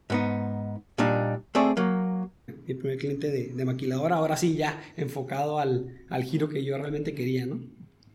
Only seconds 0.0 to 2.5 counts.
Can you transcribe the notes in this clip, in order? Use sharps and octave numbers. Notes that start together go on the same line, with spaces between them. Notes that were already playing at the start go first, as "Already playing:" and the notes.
G#2 B3 D#4
A#2 G3 D4 D#4
A3 C4 G#4 D5
F#3 A#3